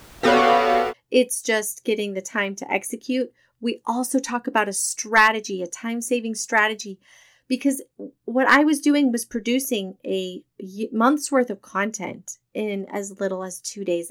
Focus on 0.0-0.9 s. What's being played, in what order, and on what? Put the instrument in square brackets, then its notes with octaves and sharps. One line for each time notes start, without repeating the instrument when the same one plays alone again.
[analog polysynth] B3 F#4 G4 [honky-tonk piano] A4 C#5 [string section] D5 F5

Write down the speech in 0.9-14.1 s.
it's just getting the time to execute. We also talk about a strategy, a time saving strategy, because what I was doing was producing a month's worth of content in as little as two days.